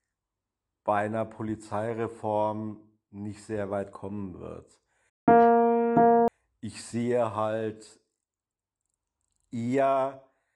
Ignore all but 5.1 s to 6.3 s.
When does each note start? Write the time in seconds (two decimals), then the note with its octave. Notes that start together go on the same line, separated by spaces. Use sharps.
5.28 A#3
5.97 A#3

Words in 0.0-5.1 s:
bei einer Polizeireform nicht sehr weit kommen wird.